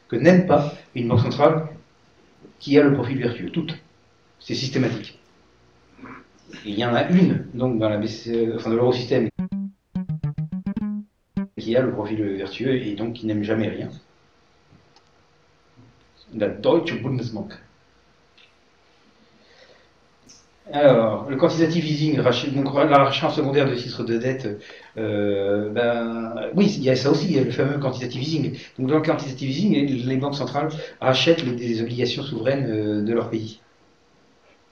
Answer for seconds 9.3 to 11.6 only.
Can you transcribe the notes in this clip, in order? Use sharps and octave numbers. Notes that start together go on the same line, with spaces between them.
F#3
G3
F#3
D#3
D3
D#3
F#3
G3
A3
G#3
G3